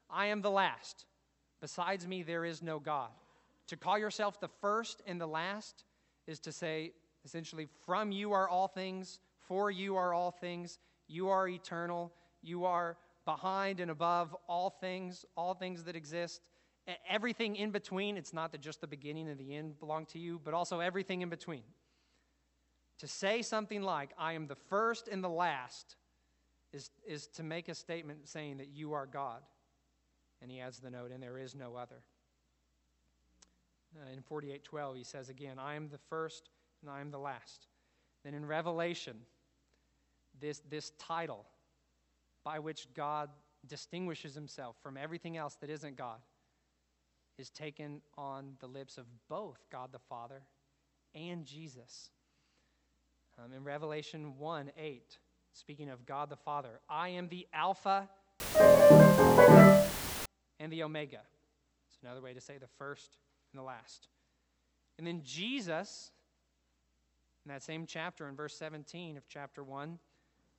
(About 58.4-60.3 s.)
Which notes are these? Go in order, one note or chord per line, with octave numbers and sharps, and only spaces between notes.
D#5
E1 C5 D5
C#5
C5 D5
D#2 D#3 G3
C5
E1 C5
B4 C#5
D#2 D#3 G3
D5 E5